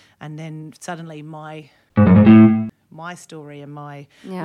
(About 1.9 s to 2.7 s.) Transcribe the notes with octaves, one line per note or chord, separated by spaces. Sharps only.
G#2
F#2
G#2
A2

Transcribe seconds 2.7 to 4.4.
my story and my Yeah.